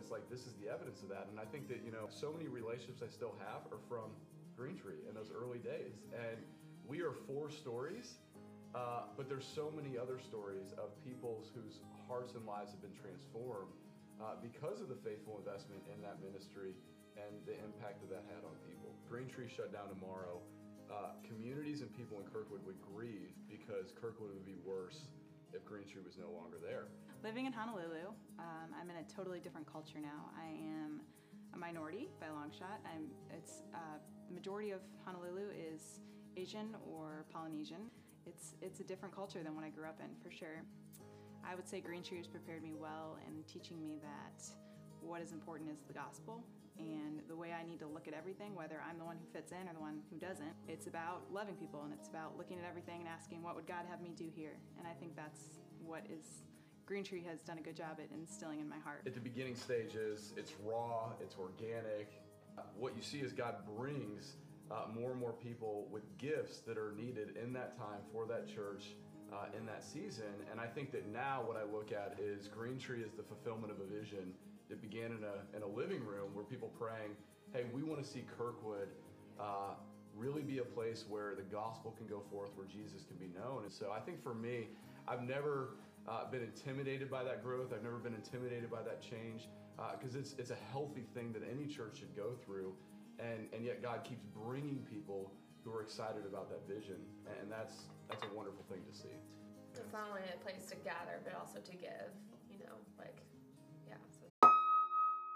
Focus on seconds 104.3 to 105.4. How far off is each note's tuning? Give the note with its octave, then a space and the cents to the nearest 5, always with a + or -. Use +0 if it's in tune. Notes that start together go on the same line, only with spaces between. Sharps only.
D#6 +30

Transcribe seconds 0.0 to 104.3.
it's like this is the evidence of that. And I think that, you know, so many relationships I still have are from Green Tree in those early days. And we are four stories, uh, but there's so many other stories of people whose hearts and lives have been transformed uh, because of the faithful investment in that ministry and the impact that that had on people. Green Tree shut down tomorrow. Uh, communities and people in Kirkwood would grieve because Kirkwood would be worse if Green Tree was no longer there. living in Honolulu, um, I'm in a totally different culture now. I am a minority by a long shot. I'm, it's, uh, the majority of Honolulu is Asian or Polynesian. It's, it's a different culture than what I grew up in, for sure. I would say Green Tree has prepared me well in teaching me that what is important is the gospel and the way I need to look at everything, whether I'm the one who fits in or the one who doesn't. It's about loving people and it's about looking at everything and asking, what would God have me do here? And I think that's what is Green Tree has done a good job at instilling in my heart. At the beginning stages, it's raw, it's organic. What you see is God brings uh, more and more people with gifts that are needed in that time for that church uh, in that season. And I think that now what I look at is Green Tree is the fulfillment of a vision that began in a, in a living room where people praying, hey, we want to see Kirkwood uh, really be a place where the gospel can go forth, where Jesus can be known. And so I think for me, I've never uh, been intimidated by that growth. I've never been intimidated by that change because it's, it's a healthy thing that any church should go through. And, and yet God keeps bringing people who are excited about that vision, and that's that's a wonderful thing to see. It's not only a place to gather, but also to give. You know, like,